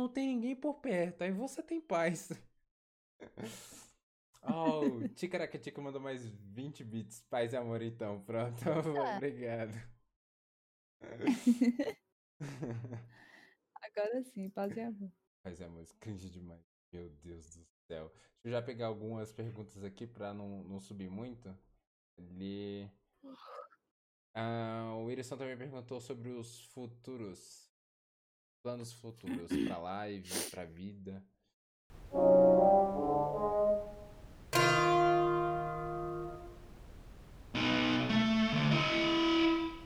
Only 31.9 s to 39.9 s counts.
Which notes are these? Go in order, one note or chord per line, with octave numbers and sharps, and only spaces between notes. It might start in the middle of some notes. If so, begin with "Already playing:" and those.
C3 F#3 C#4 D#4 F4
G3
G#2 D3
G#3
D#3 F4
B2 D#4
A3
D3 A3
E4 D#5